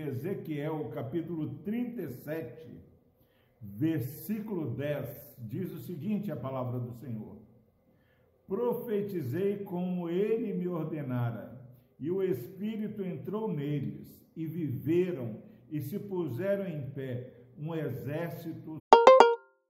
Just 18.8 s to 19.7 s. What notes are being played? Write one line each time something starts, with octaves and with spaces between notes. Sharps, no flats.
A#4
C5
A#4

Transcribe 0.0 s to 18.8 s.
Ezequiel, capítulo 37, versículo 10, diz o seguinte: a palavra do Senhor: Profetizei como ele me ordenara, e o Espírito entrou neles, e viveram e se puseram em pé um exército